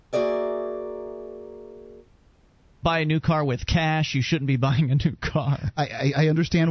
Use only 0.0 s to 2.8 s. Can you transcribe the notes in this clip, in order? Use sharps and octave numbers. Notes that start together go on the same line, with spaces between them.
A#3 F#4 G#4 D5 E5